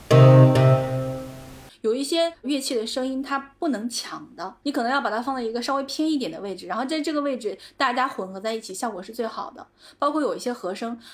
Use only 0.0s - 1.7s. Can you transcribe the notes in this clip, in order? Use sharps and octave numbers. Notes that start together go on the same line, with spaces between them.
C3 D#3
C3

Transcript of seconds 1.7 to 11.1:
有一些乐器的声音它不能抢的，你可能要把它放在一个稍微偏一点的位置，然后在这个位置大家混合在一起，效果是最好的。包括有一些和声，